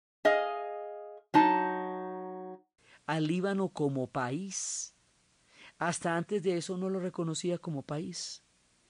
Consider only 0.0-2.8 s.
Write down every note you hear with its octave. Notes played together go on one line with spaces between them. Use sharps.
G#4 D#5 F5
F#3 D#4 A5